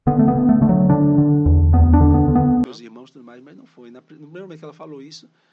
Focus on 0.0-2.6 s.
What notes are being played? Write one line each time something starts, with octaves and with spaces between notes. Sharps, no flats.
D3 B3
A3
B3
D3
A3
D3 A3
F#3
D3 D4
D3
E2
D2 B3
D4
D3
B3
D3
B3